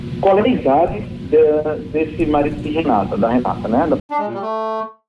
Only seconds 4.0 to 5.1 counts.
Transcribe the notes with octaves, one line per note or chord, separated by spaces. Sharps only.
D4
G#3
A#2
G3
A3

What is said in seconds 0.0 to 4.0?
Qual é a idade de, desse marido de Renata, da Renata, né?